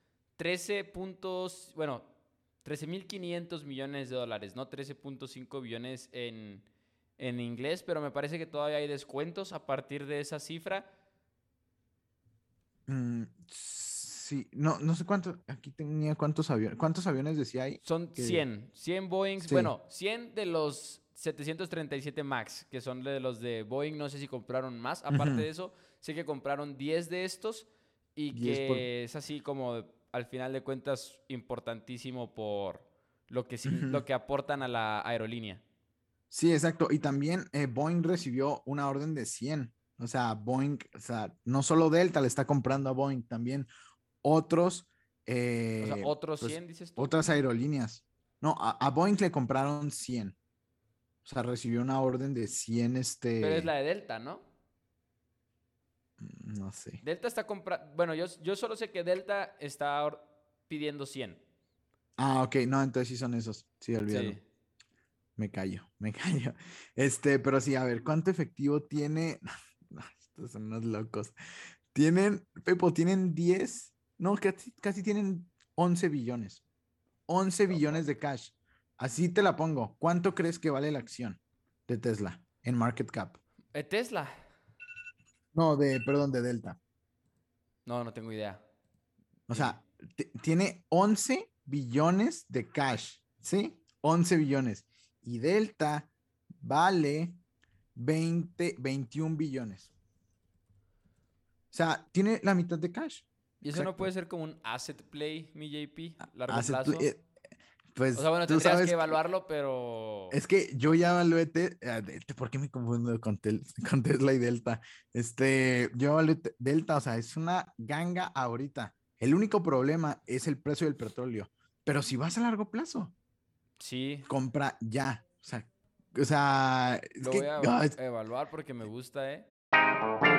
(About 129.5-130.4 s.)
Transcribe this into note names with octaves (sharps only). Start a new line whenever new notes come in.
C3 G#3 D#4 G5 A#5
A2
A#1 D#2 D3 A4 D5 F5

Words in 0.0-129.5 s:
13 puntos, bueno, 13.500 millones de dólares, no 13.5 billones en, en inglés, pero me parece que todavía hay descuentos a partir de esa cifra. Mm, sí, no, no sé cuántos, aquí tenía cuántos aviones, ¿cuántos aviones decía ahí? Son 100, 100 Boeing, bueno, 100 de los 737 MAX, que son de los de Boeing, no sé si compraron más, aparte de eso, sé que compraron 10 de estos y que es así como al final de cuentas importantísimo por lo que, lo que aportan a la aerolínea. Sí, exacto. Y también eh, Boeing recibió una orden de 100. O sea, Boeing, o sea, no solo Delta le está comprando a Boeing, también otros. Eh, o sea, otros 100, pues, dices tú. Otras aerolíneas. No, a, Boeing le compraron 100. O sea, recibió una orden de 100. Este... Pero es la de Delta, ¿no? No sé. Delta está comprando. Bueno, yo, yo solo sé que Delta está pidiendo 100. Ah, ok. No, entonces sí son esos. Sí, olvídalo. Me callo, me callo. Este, pero sí, a ver, ¿cuánto efectivo tiene? estos son unos locos. Tienen, Pepo, tienen 10, no, casi, casi tienen 11 billones. 11 billones de cash. Así te la pongo. ¿Cuánto crees que vale la acción de Tesla en market cap? ¿De Tesla? No, de, perdón, de Delta. No, no tengo idea. O sea, tiene 11 billones de cash, ¿sí? 11 billones. Y Delta vale 20, 21 billones. O sea, tiene la mitad de cash. ¿Y eso no puede ser como un asset play, mi JP? Largo plazo. Eh, pues, o sea, bueno, tendrías que evaluarlo, pero. Es que yo ya evalué. Eh, ¿Por qué me confundo con, Tesla y Delta? Este, yo evalué Delta, o sea, es una ganga ahorita. El único problema es el precio del petróleo. Pero si vas a largo plazo, sí. compra ya. O sea, o sea Lo voy a evaluar porque me gusta, ¿eh?